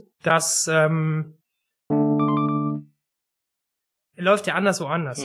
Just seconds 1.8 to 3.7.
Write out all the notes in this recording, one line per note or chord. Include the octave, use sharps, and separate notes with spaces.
D3 A3 D4
D6
C6
D6
D6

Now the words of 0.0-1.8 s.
das ähm,